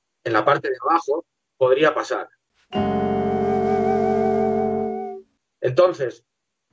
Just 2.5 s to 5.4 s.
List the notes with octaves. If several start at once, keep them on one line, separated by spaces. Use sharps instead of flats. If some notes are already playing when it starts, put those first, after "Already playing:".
F#1 G#3 A3 G4 F#5 F7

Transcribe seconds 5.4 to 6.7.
Entonces,